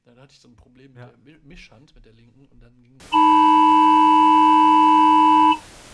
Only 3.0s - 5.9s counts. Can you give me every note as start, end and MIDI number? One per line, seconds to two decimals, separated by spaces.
3.13 5.51 63
3.13 5.51 81
3.13 5.51 83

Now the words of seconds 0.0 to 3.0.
Dann hatte ich so ein Problem mit der Mischhand, mit der linken und dann ging